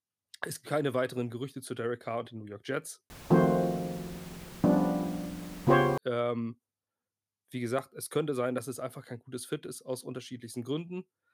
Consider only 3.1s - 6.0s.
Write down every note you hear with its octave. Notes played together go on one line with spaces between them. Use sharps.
D#3 F3 A3 C4 F#4 C5
F3 G3 B3 C#4 D4
C#3 B3 F4 G4 C5 C#5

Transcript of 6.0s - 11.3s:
Ähm, wie gesagt, es könnte sein, dass es einfach kein gutes Fit ist aus unterschiedlichsten Gründen.